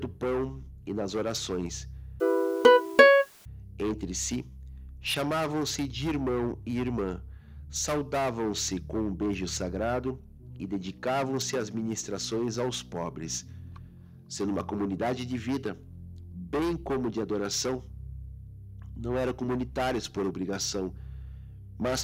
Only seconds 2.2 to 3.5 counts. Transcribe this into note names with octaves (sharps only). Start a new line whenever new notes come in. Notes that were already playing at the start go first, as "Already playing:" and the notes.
Already playing: E4 G4 B4
B4
C#5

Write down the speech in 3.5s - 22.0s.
Entre si, chamavam-se de irmão e irmã, saudavam-se com um beijo sagrado e dedicavam-se às ministrações aos pobres. Sendo uma comunidade de vida, bem como de adoração, não eram comunitários por obrigação, mas